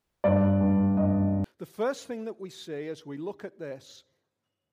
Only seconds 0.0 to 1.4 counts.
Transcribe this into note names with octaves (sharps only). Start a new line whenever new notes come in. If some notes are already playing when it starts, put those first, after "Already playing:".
G2 D5
G2
G2 D#5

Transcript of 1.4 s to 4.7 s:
The first thing that we see as we look at this